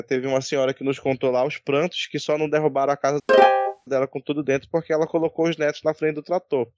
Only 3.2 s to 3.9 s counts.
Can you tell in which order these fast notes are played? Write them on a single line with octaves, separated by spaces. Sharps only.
C5 D#5 G4 G#5